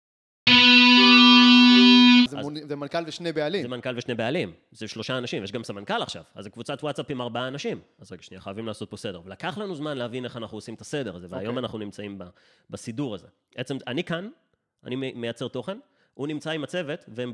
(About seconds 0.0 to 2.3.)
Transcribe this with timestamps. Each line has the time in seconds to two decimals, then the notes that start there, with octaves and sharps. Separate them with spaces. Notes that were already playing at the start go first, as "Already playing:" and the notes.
0.48 B3 F#5
0.97 G4